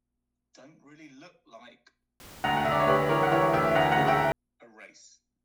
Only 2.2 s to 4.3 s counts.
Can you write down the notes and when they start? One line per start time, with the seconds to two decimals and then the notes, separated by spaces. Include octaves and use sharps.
2.44 D2 F#5 A#5
2.57 F#5
2.65 D2 E5
2.72 D5
2.80 C#5
2.87 D2 G4 B4
3.09 E3 A#4 C#5
3.23 F#5
3.31 E3 C#5 E5
3.53 D2 E5 G5
3.75 D2 F#5 A#5
3.92 F#5 A#5
3.97 C#3
4.07 E5 G5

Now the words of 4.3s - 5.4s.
a race.